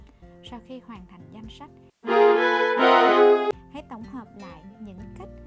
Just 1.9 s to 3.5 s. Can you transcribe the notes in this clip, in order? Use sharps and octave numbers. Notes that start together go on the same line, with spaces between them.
A#3 F4 G4 G#4 A#4
A4 B4 G#5
C4 F4 A#4 D#5 E5 F#5
G#4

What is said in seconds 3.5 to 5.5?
hãy tổng hợp lại những cách